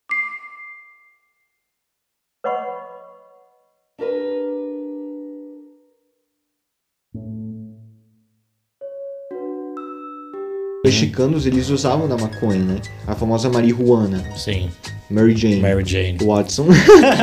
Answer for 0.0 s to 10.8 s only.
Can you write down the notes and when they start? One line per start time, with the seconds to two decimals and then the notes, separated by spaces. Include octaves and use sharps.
0.09 D6 C7
2.44 B4 C#5 D#5 F#5 B5 C#6
3.98 D4 G4 A#4 B4
7.14 A2
8.81 C#5
9.31 D4 F#4 B4
9.77 E6
10.34 G4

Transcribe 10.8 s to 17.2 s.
mexicanos eles usavam da maconha, né? A famosa marihuana, Sim. Mary Jane, Mary Jane. Watson.